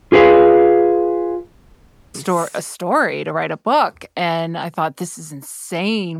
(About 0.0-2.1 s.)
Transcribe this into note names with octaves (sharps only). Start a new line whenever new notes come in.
F4 G#4 B4 F5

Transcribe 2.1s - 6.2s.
to sto- a story to write a book. And I thought, this is insane.